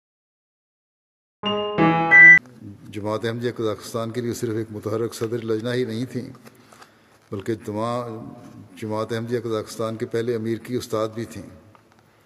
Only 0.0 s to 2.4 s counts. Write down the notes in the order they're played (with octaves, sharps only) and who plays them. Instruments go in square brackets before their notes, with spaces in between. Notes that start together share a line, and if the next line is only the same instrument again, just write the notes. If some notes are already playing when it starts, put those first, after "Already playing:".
[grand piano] G#3 F7
E3
[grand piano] G6 [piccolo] B6